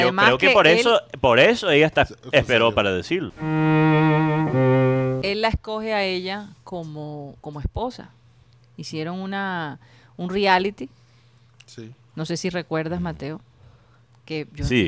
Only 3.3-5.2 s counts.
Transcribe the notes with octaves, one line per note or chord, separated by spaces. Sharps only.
D#3
C3